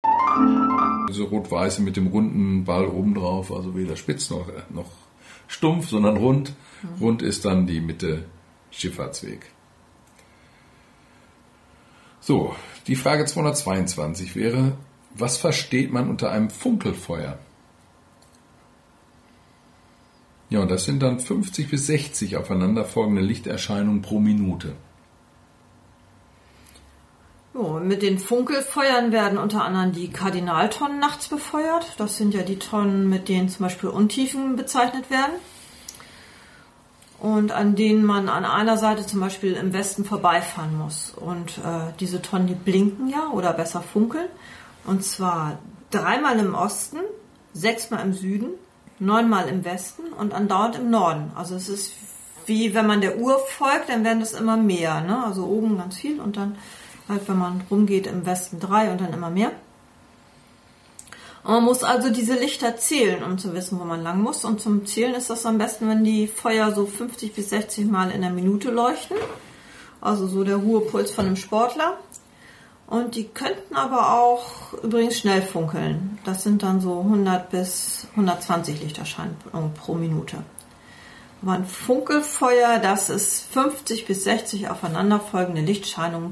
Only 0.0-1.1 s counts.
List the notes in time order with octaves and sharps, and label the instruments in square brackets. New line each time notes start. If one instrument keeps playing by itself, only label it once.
[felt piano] A5
A#5
C6
D6
F2 D3 A3 C4 E6
E6
C6
D6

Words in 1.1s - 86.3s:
diese rot-weiße mit dem runden Ball oben drauf, also weder spitz noch, noch stumpf, sondern rund. Mhm. Rund ist dann die Mitte Schifffahrtsweg. So, die Frage 222 wäre, was versteht man unter einem Funkelfeuer? Ja, und das sind dann 50 bis 60 aufeinanderfolgende Lichterscheinungen pro Minute. Oh, mit den Funkelfeuern werden unter anderem die Kardinaltonnen nachts befeuert. Das sind ja die Tonnen, mit denen zum Beispiel Untiefen bezeichnet werden und an denen man an einer Seite zum Beispiel im Westen vorbeifahren muss. Und äh, diese Tonnen, die blinken ja oder besser funkeln. Und zwar dreimal im Osten, sechsmal im Süden, neunmal im Westen und andauernd im Norden. Also es ist wie wenn man der Uhr folgt, dann werden das immer mehr. Ne? Also oben ganz viel und dann halt, wenn man rumgeht, im Westen drei und dann immer mehr. Man muss also diese Lichter zählen, um zu wissen, wo man lang muss. Und zum Zählen ist das am besten, wenn die Feuer so 50 bis 60 Mal in der Minute leuchten. Also so der Ruhepuls von einem Sportler. Und die könnten aber auch übrigens schnell funkeln. Das sind dann so 100 bis 120 Lichterscheinungen pro Minute. Aber ein Funkelfeuer, das ist 50 bis 60 aufeinanderfolgende Lichtscheinungen